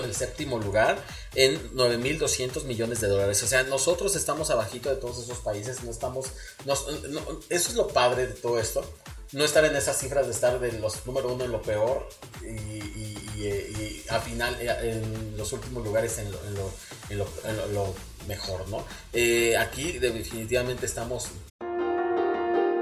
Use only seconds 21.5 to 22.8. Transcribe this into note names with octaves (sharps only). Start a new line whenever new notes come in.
A#3 F4
D#4 F4 G4 A#4
A#3 F#4
F4
D#4 G4 A#4
F#4
A#3 F4
D#4 G4 A#4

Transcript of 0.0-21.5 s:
en el séptimo lugar en 9.200 millones de dólares. O sea, nosotros estamos abajito de todos esos países. No estamos... nos- no- eso es lo padre de todo esto. No estar en esas cifras de estar de los número uno en lo peor y, y- eh, al final eh, en los últimos lugares en lo, en lo- en lo- en lo mejor, ¿no? Eh, aquí definitivamente estamos